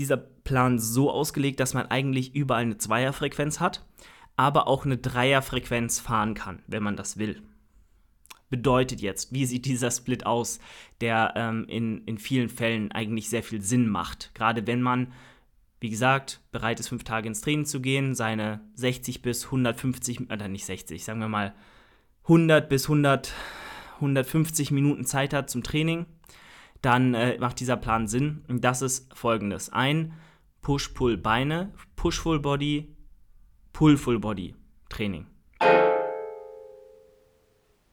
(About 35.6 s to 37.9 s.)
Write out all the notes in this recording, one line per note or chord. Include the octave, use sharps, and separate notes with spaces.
G#4 A4 C5 D#5 F5 A5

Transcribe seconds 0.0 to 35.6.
dieser Plan so ausgelegt, dass man eigentlich überall eine Zweierfrequenz hat, aber auch eine Dreierfrequenz fahren kann, wenn man das will bedeutet jetzt? Wie sieht dieser Split aus, der ähm, in, in vielen Fällen eigentlich sehr viel Sinn macht? Gerade wenn man, wie gesagt, bereit ist, fünf Tage ins Training zu gehen, seine 60 bis 150, oder nicht 60, sagen wir mal 100 bis 100, 150 Minuten Zeit hat zum Training, dann äh, macht dieser Plan Sinn. Und das ist folgendes. Ein Push-Pull-Beine, Push-Full-Body, Pull-Full-Body Training.